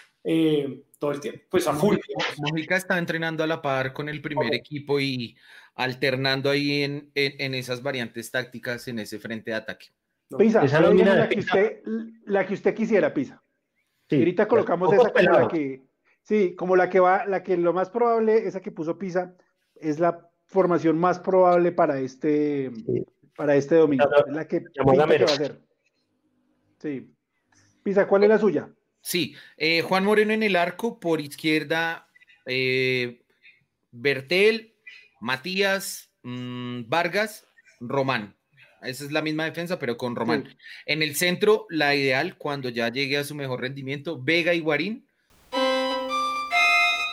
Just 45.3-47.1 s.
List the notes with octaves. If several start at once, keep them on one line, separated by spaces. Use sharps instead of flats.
C4 B5
D6
F5 D#6 E6